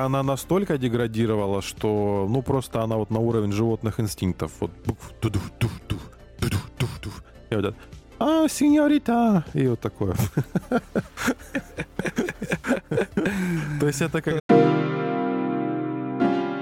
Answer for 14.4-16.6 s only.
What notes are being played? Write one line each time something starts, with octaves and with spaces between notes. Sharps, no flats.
C3 D#3 G3 A#3 F4
G3 C#4 F4